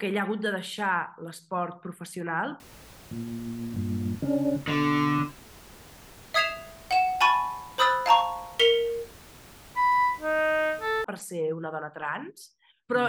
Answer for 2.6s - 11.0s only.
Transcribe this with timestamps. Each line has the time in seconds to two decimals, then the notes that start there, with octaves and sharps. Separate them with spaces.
3.11 A#2
3.76 G2 A#2
4.22 C#3 C#4 D4
4.68 B2 D3
6.34 E5 D#6 G#6 C7 E7 F7
6.91 F#5 E7
7.21 G#5 A5 B5 C#6 A6 D#7
7.78 C5 B5 D#6 E6 F#6 A6
8.06 F5 A5 A#5 C#6
8.59 A#4 B6 C#7 F7 G7
9.76 B5
10.20 D#4
10.80 A4